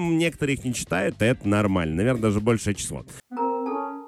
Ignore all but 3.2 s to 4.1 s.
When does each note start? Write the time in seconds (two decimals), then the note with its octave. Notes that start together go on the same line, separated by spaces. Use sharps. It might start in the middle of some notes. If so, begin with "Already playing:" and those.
3.31 B3
3.37 C4 A#4 A#5
3.66 C#4 A4 A5